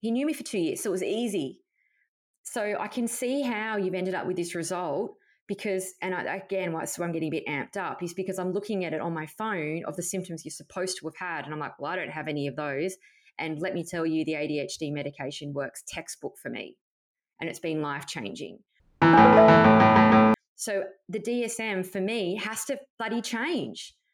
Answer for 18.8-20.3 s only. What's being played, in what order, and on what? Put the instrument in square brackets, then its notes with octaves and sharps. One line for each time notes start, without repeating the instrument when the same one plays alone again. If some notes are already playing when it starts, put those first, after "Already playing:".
[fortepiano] E3 [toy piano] E4
[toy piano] D4
[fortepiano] A2
[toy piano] B4
[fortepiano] A3 [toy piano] E5
[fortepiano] E3
A2
A2
A2
A2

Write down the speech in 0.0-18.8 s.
He knew me for two years. So it was easy. So I can see how you've ended up with this result because, and I, again, why so I'm getting a bit amped up is because I'm looking at it on my phone of the symptoms you're supposed to have had. And I'm like, well, I don't have any of those. And let me tell you, the ADHD medication works textbook for me. And it's been life changing.